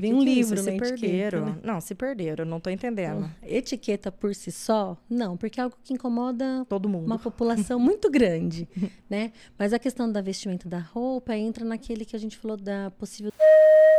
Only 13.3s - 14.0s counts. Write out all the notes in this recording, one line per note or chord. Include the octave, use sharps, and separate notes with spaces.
D#5